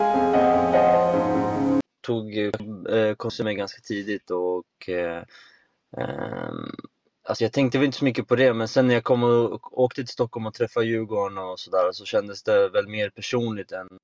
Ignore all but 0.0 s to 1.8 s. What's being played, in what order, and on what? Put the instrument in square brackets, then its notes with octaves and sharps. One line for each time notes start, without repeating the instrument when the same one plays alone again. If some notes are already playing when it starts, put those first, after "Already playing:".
Already playing: [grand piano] G#3 F5 G#5
F2
F2 D#5 F#5
F2
F3 D#5 F#5
F3
G#2
G#2
C#3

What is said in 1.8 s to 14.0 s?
tog eh, Kosse mig ganska tidigt och eh, eh, Alltså jag tänkte väl inte så mycket på det men sen när jag kom och åkte till Stockholm och träffade Djurgården och sådär så kändes det väl mer personligt än,